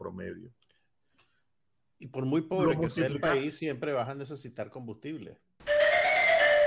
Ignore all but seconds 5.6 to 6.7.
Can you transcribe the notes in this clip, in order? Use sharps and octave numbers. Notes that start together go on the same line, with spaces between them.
D5
D#5
F5
F#5
F5
E5
D5